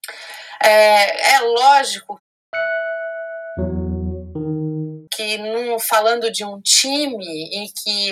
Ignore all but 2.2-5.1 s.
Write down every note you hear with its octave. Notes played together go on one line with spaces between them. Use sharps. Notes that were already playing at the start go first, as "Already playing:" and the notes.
E5 F#6 C#7
E2 F#3
D#3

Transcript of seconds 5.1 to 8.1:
que, num, falando de um time em que